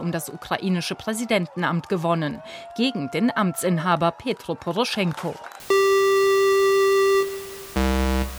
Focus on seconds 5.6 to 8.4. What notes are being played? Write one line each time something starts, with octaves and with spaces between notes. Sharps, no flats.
G4
C2